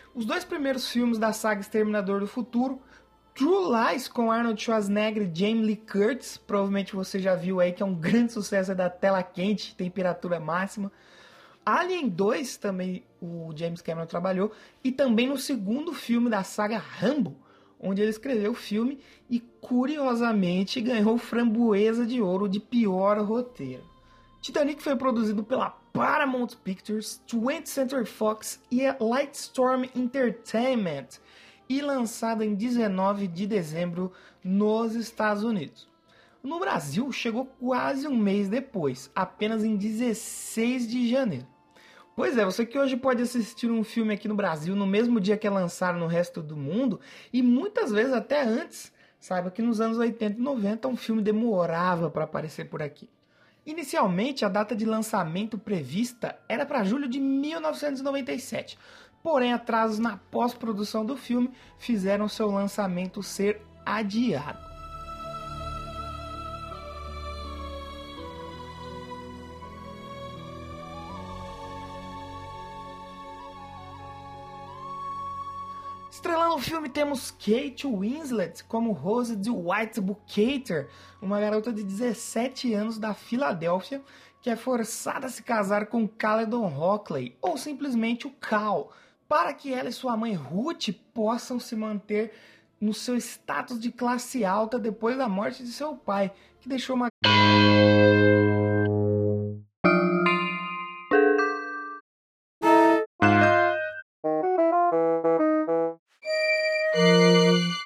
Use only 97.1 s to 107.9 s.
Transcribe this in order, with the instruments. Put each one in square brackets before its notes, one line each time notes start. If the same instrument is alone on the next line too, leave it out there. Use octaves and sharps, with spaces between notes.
[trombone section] G#2 [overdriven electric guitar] C5 B5
[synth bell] F3 F#3 F4 D#6 F6 D7
C6 D#6 C7 D7 D#7 F7
D4 G#4 A4
D6 G6
[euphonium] E4 [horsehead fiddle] A4 D#5 [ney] A#5
[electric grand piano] G#2 F#6 E7 [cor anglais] F4
[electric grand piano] D#5 G6
[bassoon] D#3
F#4
E4
F4
E3
E3
D#4
E3
[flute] D#5 [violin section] D7
[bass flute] F3 [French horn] A#4 [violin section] D6 F#6 C7